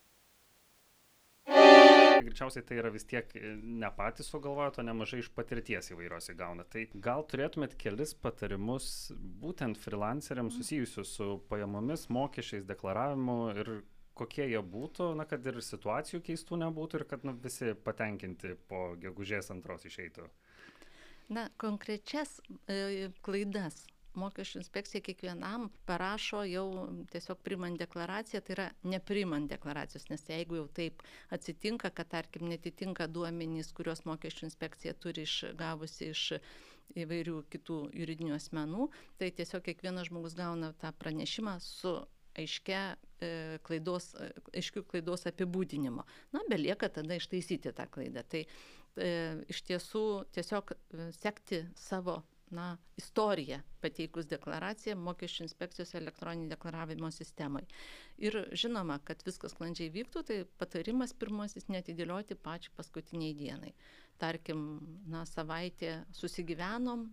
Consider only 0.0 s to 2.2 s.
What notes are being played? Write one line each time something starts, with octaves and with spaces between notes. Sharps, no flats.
C#4 D4 F#4 G4 D5 D#5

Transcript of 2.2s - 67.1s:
ir greičiausiai tai yra vis tiek ne patys sugalvojot, o nemažai iš patirties įvairios įgauna. Tai gal turėtumėt kelis patarimus būtent freelanceriams susijusius su pajamomis, mokesčiais, deklaravimu ir kokie jie būtų, na, kad ir situacijų keistų nebūtų ir kad nu, visi patenkinti po gegužės antros išeitų. Na, konkrečias e, klaidas mokesčių inspekcija kiekvienam parašo jau tiesiog primant deklaraciją, tai yra neprimant deklaracijos, nes jeigu jau taip atsitinka, kad tarkim netitinka duomenys, kuriuos mokesčių inspekcija turi išgavusi iš įvairių kitų juridinių asmenų, tai tiesiog kiekvienas žmogus gauna tą pranešimą su aiškia e, klaidos, e, aiškių klaidos apibūdinimo. Na, belieka tada ištaisyti tą klaidą. Tai e, iš tiesų tiesiog e, sekti savo na, istoriją pateikus deklaraciją mokesčių inspekcijos elektroninį deklaravimo sistemai. Ir žinoma, kad viskas sklandžiai vyktų, tai patarimas pirmasis netidėlioti pačią paskutiniai dienai. Tarkim, na, savaitė susigyvenom,